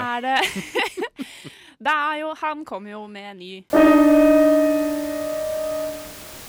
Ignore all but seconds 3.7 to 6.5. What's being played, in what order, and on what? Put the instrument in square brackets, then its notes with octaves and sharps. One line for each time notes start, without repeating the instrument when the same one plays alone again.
[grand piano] D4 D#4 D#5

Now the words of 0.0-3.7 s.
Er det Det er jo Han kommer jo med en ny